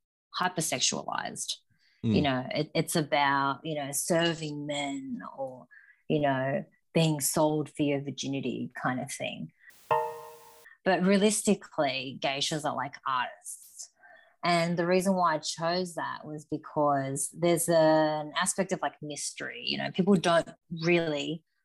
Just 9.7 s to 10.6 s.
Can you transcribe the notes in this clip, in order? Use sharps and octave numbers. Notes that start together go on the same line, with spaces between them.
A#4 D#5 A5 A#5 C6